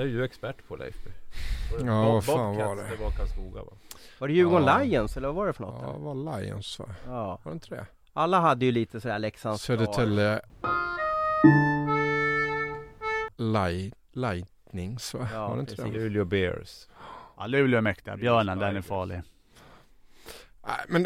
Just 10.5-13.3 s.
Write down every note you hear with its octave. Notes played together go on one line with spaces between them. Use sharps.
F4 D#6
D#5
D3 A5
A4
A4